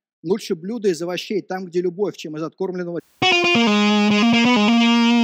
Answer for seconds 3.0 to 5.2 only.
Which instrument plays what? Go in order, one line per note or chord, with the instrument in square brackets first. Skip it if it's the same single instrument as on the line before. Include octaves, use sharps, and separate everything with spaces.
[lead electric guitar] F#4
F4
F4
A#3
G#3
G#3
A#3
A#3
B3
G#3
A#3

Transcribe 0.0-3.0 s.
лучше блюдо из овощей там, где любовь, чем из откормленного